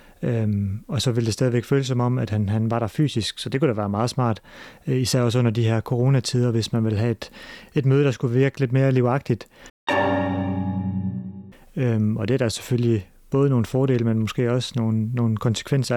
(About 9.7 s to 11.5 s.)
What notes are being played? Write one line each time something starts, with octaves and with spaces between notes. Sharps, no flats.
B1 G2 C#4 D5 A#5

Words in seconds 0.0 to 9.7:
Øhm, og så ville det stadigvæk føles som om, at han, han var der fysisk, så det kunne da være meget smart, øh, især også under de her coronatider, hvis man vil have et, et møde, der skulle virke lidt mere livagtigt.